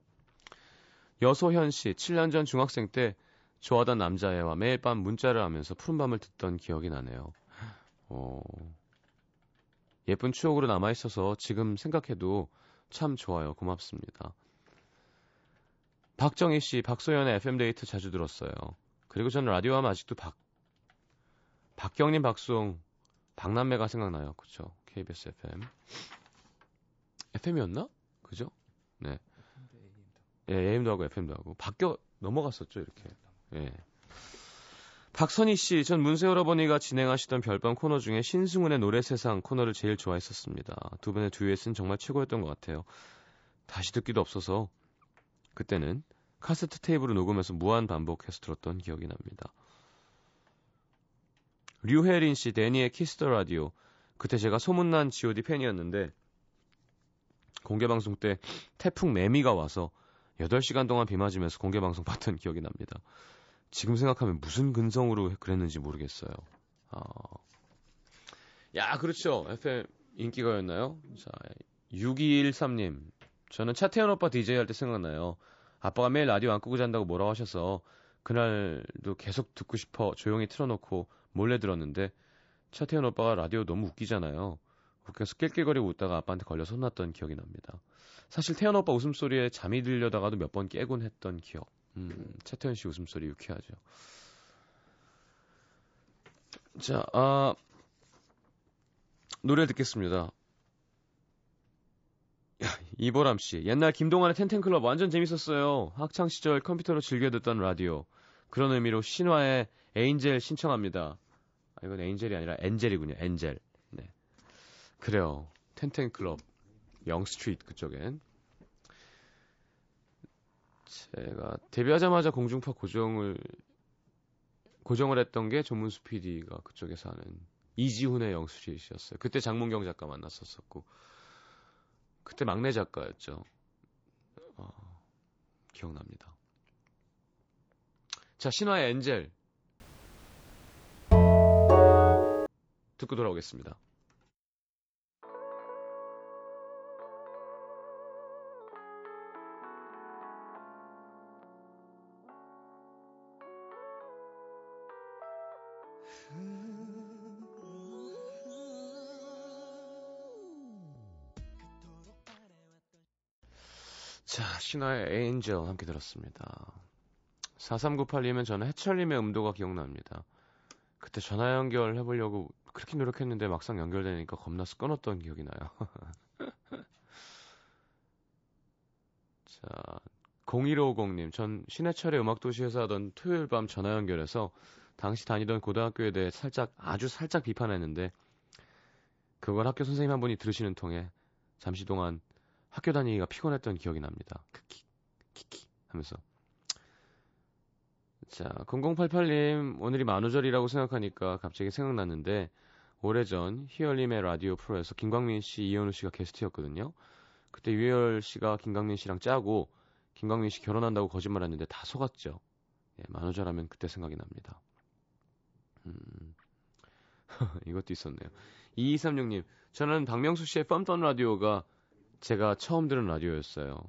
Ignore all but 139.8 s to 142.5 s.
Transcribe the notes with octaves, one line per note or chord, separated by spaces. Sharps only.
F2 A3 D#5 B5
D#4 F#4 G#4 C#5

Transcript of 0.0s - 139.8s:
여소현 씨, 7년 전 중학생 때 좋아하던 남자애와 매일 밤 문자를 하면서 푸른밤을 듣던 기억이 나네요. 어, 예쁜 추억으로 남아있어서 지금 생각해도 참 좋아요. 고맙습니다. 박정희 씨, 박소연의 FM데이트 자주 들었어요. 그리고 저는 라디오 하면 아직도 박, 박경림, 박수홍, 박남매가 생각나요. 그쵸. KBS FM. FM이었나? 그죠? 네. 예, AM도 하고 FM도 하고. 바뀌어, 넘어갔었죠, 이렇게. 예. 박선희 씨, 전 문세 오라버니가 진행하시던 별밤 코너 중에 신승훈의 노래 세상 코너를 제일 좋아했었습니다. 두 분의 듀엣은 정말 최고였던 것 같아요. 다시 듣기도 없어서 그때는 카세트 테이프로 녹음해서 무한 반복해서 들었던 기억이 납니다. 류혜린 씨, 데니의 Kiss the Radio. 그때 제가 소문난 G.O.D 팬이었는데 공개 방송 때 태풍 매미가 와서 8시간 동안 비 맞으면서 공개 방송 봤던 기억이 납니다. 지금 생각하면 무슨 근성으로 그랬는지 모르겠어요. 아. 야, 그렇죠. FM 인기가였나요? 자, 6213님. 저는 차태현 오빠 DJ 할 때 생각나요. 아빠가 매일 라디오 안 끄고 잔다고 뭐라고 하셔서 그날도 계속 듣고 싶어 조용히 틀어놓고 몰래 들었는데 차태현 오빠가 라디오 너무 웃기잖아요. 웃겨서 낄낄거리고 웃다가 아빠한테 걸려서 혼났던 기억이 납니다. 사실 태현 오빠 웃음소리에 잠이 들려다가도 몇 번 깨곤 했던 기억. 음, 차태현 씨 웃음소리 유쾌하죠. 자, 아, 노래 듣겠습니다. 이보람 씨, 옛날 김동완의 텐텐클럽 완전 재밌었어요. 학창 시절 컴퓨터로 즐겨 듣던 라디오. 그런 의미로 신화의 에인젤 신청합니다. 아, 이건 에인젤이 아니라 엔젤이군요. 엔젤. 네. 그래요. 텐텐 클럽. 영스트리트 그쪽엔. 제가 데뷔하자마자 공중파 고정을 고정을 했던 게 조문수 PD가 그쪽에서 하는 이지훈의 영수리이었어요. 그때 장문경 작가 만났었었고 그때 막내 작가였죠. 어, 기억납니다. 자, 신화의 엔젤